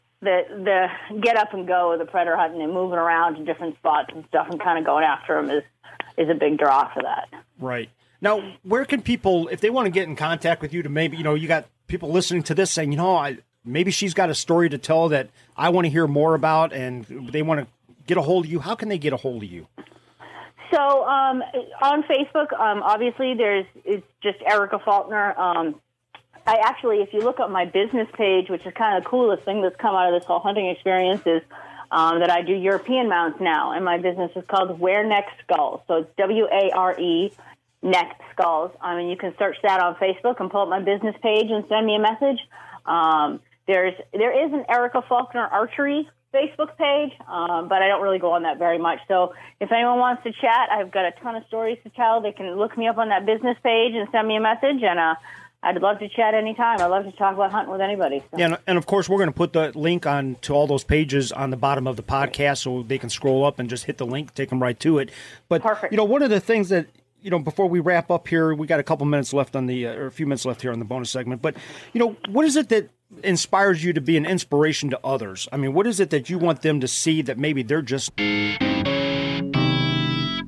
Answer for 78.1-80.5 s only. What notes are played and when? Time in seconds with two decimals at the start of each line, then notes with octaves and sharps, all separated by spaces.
78.19 G#2 A4 F5
78.61 A1 G2 C4 D#4
78.86 C#3 E3 F#3 C#5
79.54 B1 C3 D#3 E4
79.89 F#1